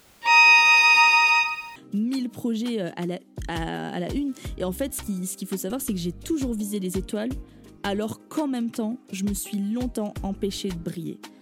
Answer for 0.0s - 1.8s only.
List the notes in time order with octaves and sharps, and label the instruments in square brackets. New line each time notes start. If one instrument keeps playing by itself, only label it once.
[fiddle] A#5 D#6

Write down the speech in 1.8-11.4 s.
1000 projets euh, à la, à, la une. Et en fait, ce qu'il faut savoir, c'est que j'ai toujours visé les étoiles, alors qu'en même temps, je me suis longtemps empêchée de briller.